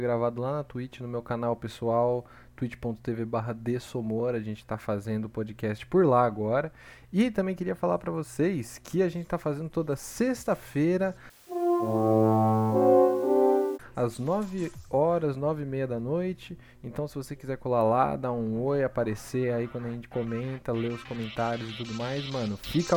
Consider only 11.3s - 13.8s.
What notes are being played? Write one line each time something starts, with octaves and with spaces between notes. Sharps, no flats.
F4
A2
C#4 F#4 C5
C4 D4 G4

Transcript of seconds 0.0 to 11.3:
gravado lá na Twitch, no meu canal pessoal, twitch.tv barra a gente tá fazendo o podcast por lá agora. E também queria falar para vocês que a gente tá fazendo toda sexta-feira,